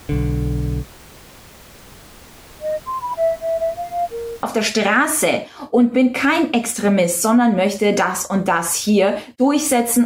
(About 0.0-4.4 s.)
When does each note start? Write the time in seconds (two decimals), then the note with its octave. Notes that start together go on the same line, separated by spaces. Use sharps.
0.09 B1 D3
2.60 D#5
2.84 C6
3.01 B5
3.15 E5
3.38 E5
3.58 E5
3.76 F5
4.10 A#4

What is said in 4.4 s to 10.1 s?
auf der Straße und bin kein Extremist, sondern möchte das und das hier durchsetzen